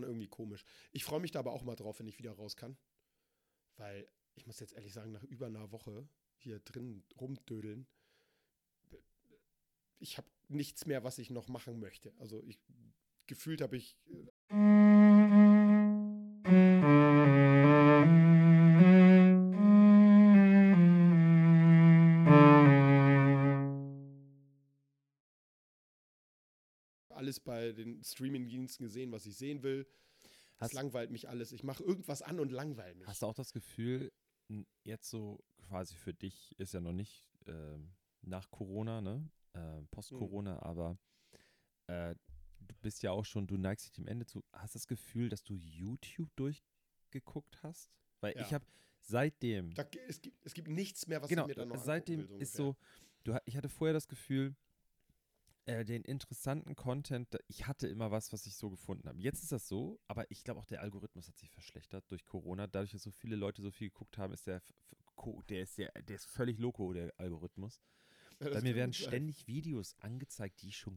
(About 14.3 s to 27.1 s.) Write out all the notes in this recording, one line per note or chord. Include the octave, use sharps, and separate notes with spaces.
G#3
G#3
F#3
D3
C#3
D3
E3
F#3
G#3
G3
F3
E3
D3
C#3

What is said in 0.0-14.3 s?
irgendwie komisch. Ich freue mich da aber auch mal drauf, wenn ich wieder raus kann. Weil ich muss jetzt ehrlich sagen, nach über einer Woche hier drin rumdödeln, ich habe nichts mehr, was ich noch machen möchte. Also ich gefühlt habe ich äh,